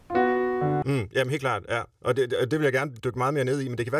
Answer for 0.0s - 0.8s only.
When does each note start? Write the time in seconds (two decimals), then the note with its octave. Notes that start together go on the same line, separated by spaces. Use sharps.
0.10 F4
0.14 B3 F#4
0.61 D3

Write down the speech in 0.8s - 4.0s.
Mm, jamen helt klart, ja. Og det, det vil jeg gerne dykke meget mere ned i, men det kan være,